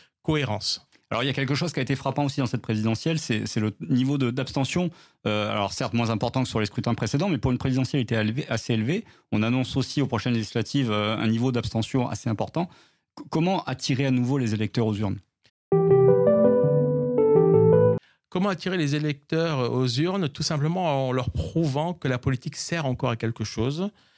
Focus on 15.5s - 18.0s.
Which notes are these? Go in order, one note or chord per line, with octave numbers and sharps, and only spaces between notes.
E3 G4
C3 G4
F3 B4
A3 D5
C4 B4
D3
B3
B3
D4 A4
E3 G4
A2 A4
A2 B4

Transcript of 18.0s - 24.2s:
Comment attirer les électeurs aux urnes? Tout simplement en leur prouvant que la politique sert encore à quelque chose,